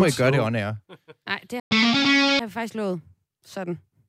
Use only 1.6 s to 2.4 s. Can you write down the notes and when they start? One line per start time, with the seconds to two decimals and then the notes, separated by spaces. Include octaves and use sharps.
1.72 A3
1.83 A#3
1.94 C#4
2.05 C#4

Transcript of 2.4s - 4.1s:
har vi faktisk lovet. Sådan.